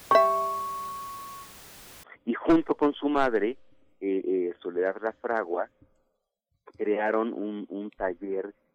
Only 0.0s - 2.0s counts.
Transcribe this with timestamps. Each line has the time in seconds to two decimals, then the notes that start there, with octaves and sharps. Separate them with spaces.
0.11 G3 E5 C#6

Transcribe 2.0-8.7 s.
y junto con su madre eh, eh, Soledad La Fragua crearon un, un taller